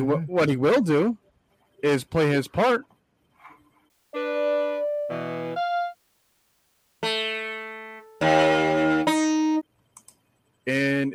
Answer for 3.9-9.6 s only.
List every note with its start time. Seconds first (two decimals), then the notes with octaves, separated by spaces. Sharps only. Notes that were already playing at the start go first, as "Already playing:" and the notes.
4.15 D4 B4 D5
5.10 B2 E3
5.56 F5
7.03 A3
8.21 D#2
9.07 D#4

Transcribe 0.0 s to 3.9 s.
Mhm. what he will do is play his part.